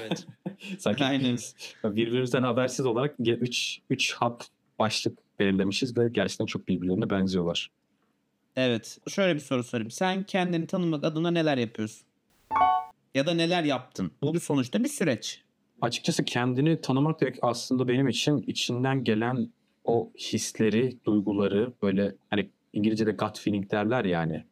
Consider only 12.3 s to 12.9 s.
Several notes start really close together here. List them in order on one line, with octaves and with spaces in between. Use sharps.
A5 C#6 F#5